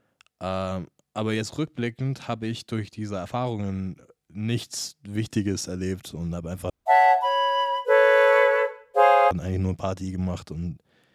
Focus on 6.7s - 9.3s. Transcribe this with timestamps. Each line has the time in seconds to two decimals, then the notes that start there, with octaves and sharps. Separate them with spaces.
6.86 C#5 E5 F#5 A5
7.21 C#5 B5
7.86 A4 B4 C#5
8.95 G#4 C5 C#5 F5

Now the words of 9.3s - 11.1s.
eigentlich nur Party gemacht und